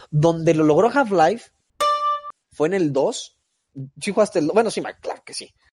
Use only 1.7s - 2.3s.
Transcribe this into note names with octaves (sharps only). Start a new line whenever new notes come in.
D5